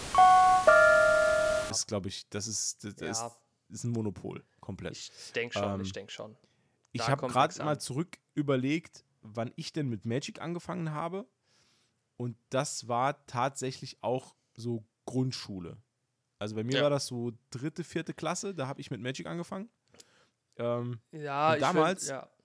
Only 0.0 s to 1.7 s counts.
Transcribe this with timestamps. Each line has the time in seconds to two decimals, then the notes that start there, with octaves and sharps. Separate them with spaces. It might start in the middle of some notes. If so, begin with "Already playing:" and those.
0.15 F#5 C#6
0.67 D#5 E5 D6 F6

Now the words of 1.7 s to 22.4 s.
ist, glaube ich, das ist, das Ja. ist, ist ein Monopol komplett. Ich denke schon, ähm, ich denke schon. Ich Da habe kommt gerade mal zurück überlegt, wann ich denn mit Magic angefangen habe. Und das war tatsächlich auch so Grundschule. Also bei mir Ja. war das so dritte, vierte Klasse, da habe ich mit Magic angefangen. Ähm, Ja, Und ich damals- Find, ja.